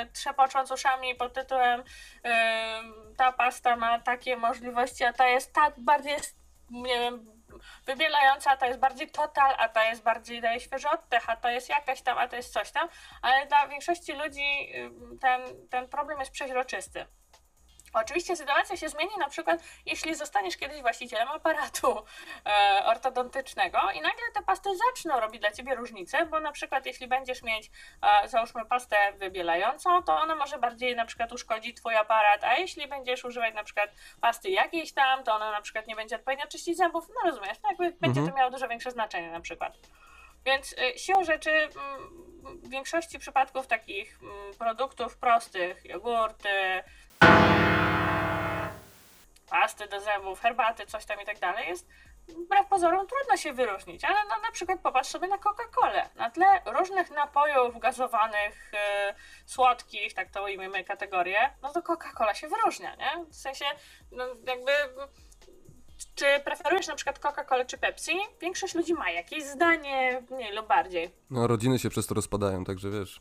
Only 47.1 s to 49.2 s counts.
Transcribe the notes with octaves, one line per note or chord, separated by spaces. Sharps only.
F1 C2 G#2 E3 F3 F#6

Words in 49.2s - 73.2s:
pasty do zębów, herbaty, coś tam i tak dalej, jest wbrew pozorom trudno się wyróżnić, ale no, na przykład popatrz sobie na Coca-Colę. Na tle różnych napojów gazowanych, yy, słodkich, tak to ujmijmy kategorię, no to Coca-Cola się wyróżnia, nie? W sensie, no jakby czy preferujesz na przykład Coca-Colę czy Pepsi? Większość ludzi ma jakieś zdanie, mniej lub bardziej. No, rodziny się przez to rozpadają, także wiesz.